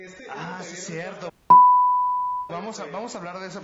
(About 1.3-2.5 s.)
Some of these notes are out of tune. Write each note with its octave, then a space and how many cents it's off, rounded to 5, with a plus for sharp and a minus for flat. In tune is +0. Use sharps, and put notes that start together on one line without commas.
B5 +10